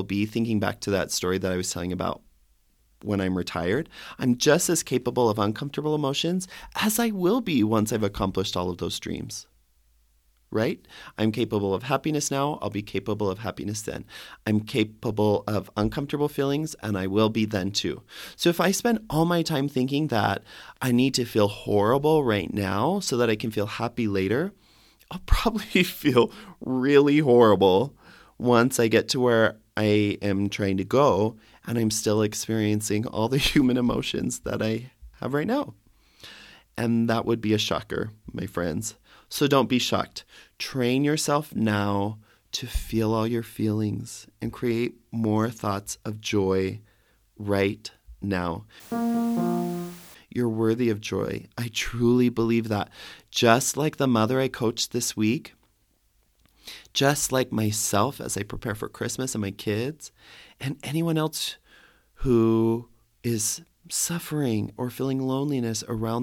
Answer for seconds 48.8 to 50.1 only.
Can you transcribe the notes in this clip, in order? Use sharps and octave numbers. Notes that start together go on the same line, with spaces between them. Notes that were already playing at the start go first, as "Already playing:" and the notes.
A#3
A#3
F3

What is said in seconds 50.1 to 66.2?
You're worthy of joy. I truly believe that. Just like the mother I coached this week, just like myself as I prepare for Christmas and my kids, and anyone else who is suffering or feeling loneliness around